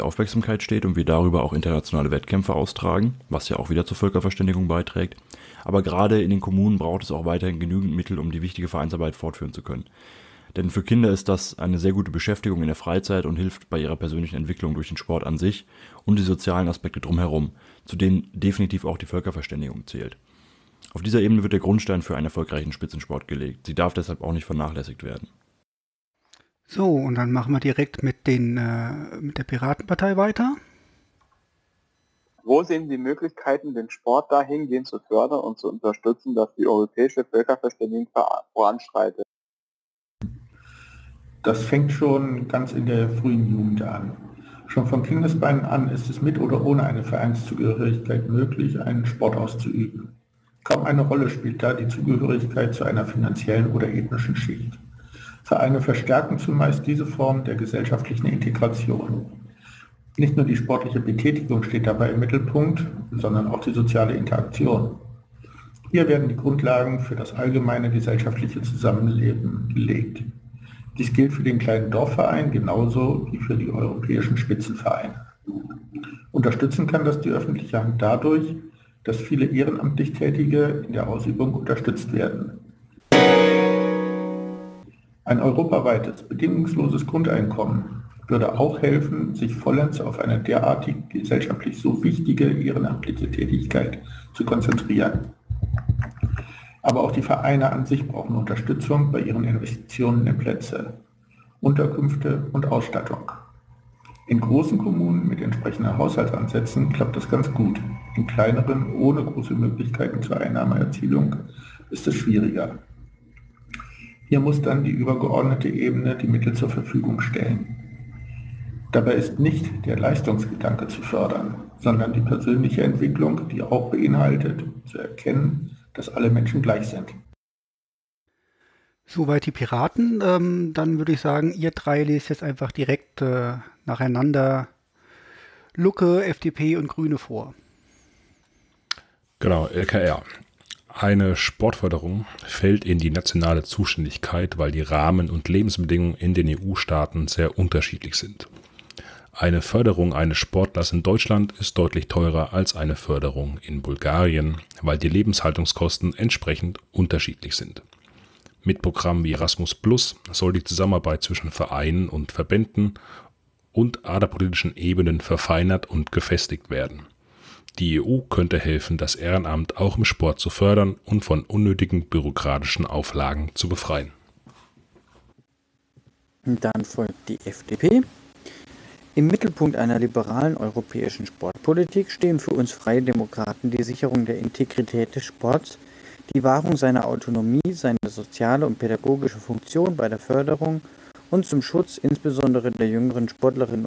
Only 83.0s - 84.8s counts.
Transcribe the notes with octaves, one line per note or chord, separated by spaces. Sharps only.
F#3 C#4 D#4 A#4 B4 C#5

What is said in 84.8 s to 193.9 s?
Ein europaweites, bedingungsloses Grundeinkommen würde auch helfen, sich vollends auf eine derartig gesellschaftlich so wichtige ehrenamtliche Tätigkeit zu konzentrieren. Aber auch die Vereine an sich brauchen Unterstützung bei ihren Investitionen in Plätze. Unterkünfte und Ausstattung. In großen Kommunen mit entsprechenden Haushaltsansätzen klappt das ganz gut. In kleineren, ohne große Möglichkeiten zur Einnahmeerzielung, ist es schwieriger. Hier muss dann die übergeordnete Ebene die Mittel zur Verfügung stellen. Dabei ist nicht der Leistungsgedanke zu fördern, sondern die persönliche Entwicklung, die auch beinhaltet, zu erkennen, dass alle Menschen gleich sind. Soweit die Piraten. Ähm, dann würde ich sagen, ihr drei lest jetzt einfach direkt äh, nacheinander Lucke, FDP und Grüne vor. Genau, LKR. Eine Sportförderung fällt in die nationale Zuständigkeit, weil die Rahmen und Lebensbedingungen in den EU-Staaten sehr unterschiedlich sind. Eine Förderung eines Sportlers in Deutschland ist deutlich teurer als eine Förderung in Bulgarien, weil die Lebenshaltungskosten entsprechend unterschiedlich sind. Mit Programmen wie Erasmus Plus soll die Zusammenarbeit zwischen Vereinen und Verbänden und aderpolitischen Ebenen verfeinert und gefestigt werden. Die EU könnte helfen, das Ehrenamt auch im Sport zu fördern und von unnötigen bürokratischen Auflagen zu befreien. Dann folgt die FDP. Im Mittelpunkt einer liberalen europäischen Sportpolitik stehen für uns Freie Demokraten die Sicherung der Integrität des Sports, die Wahrung seiner Autonomie, seine soziale und pädagogische Funktion bei der Förderung und zum Schutz insbesondere der jüngeren Sportlerinnen